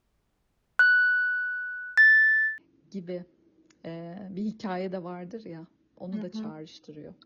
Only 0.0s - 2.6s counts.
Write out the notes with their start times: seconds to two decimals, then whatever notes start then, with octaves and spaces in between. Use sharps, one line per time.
0.79 F#6
1.97 A6